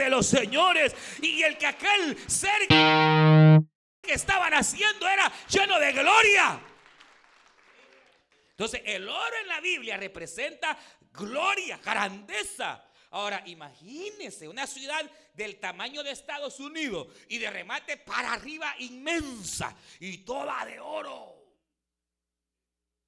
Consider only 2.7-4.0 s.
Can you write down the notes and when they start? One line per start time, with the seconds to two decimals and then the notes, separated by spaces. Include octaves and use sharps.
2.71 D#3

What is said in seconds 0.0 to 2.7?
de los señores. Y el que aquel ser